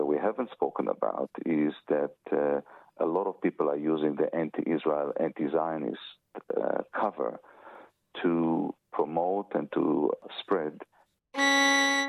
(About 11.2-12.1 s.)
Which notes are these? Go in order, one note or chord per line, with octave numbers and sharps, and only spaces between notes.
C#4 B6